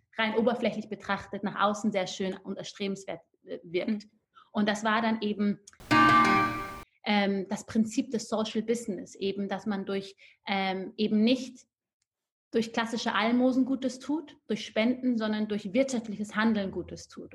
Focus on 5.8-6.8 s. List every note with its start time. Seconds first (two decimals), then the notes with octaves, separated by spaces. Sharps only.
5.91 A#2 D#4
6.09 A#2
6.25 G3